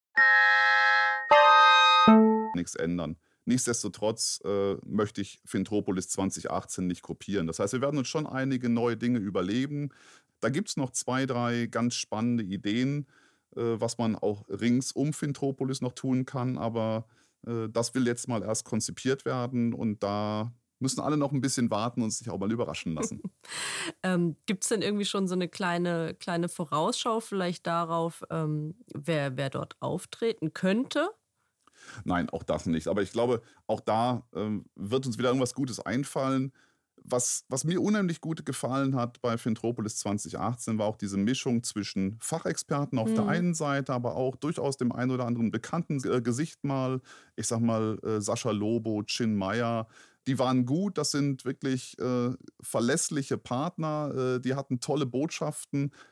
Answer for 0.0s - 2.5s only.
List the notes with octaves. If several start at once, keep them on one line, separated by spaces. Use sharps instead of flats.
C5 E5 G#5 A#6
C5 D5 A5 A#5 C6 D#6
A3 A4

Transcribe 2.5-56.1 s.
nichts ändern. Nichtsdestotrotz äh, möchte ich Fintropolis 2018 nicht kopieren. Das heißt, wir werden uns schon einige neue Dinge überleben. Da gibt es noch zwei, drei ganz spannende Ideen, äh, was man auch rings um Fintropolis noch tun kann. Aber äh, das will jetzt mal erst konzipiert werden und da müssen alle noch ein bisschen warten und sich auch mal überraschen lassen. Ähm, Gibt es denn irgendwie schon so eine kleine, kleine Vorausschau vielleicht darauf, ähm, wer, wer dort auftreten könnte? Nein, auch das nicht. Aber ich glaube, auch da ähm, wird uns wieder irgendwas Gutes einfallen. Was, was mir unheimlich gut gefallen hat bei Fintropolis 2018, war auch diese Mischung zwischen Fachexperten auf der einen Seite, aber auch durchaus dem einen oder anderen bekannten äh, Gesicht mal. Ich sag mal, äh, Sascha Lobo, Chin Meyer. Die waren gut, das sind wirklich äh, verlässliche Partner, äh, die hatten tolle Botschaften.